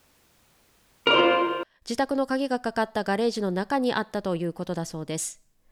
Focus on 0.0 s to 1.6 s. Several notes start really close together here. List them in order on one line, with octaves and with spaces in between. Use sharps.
A#4 D5 C5 F4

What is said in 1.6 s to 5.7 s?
自宅の鍵がかかったガレージの中にあったということだそうです。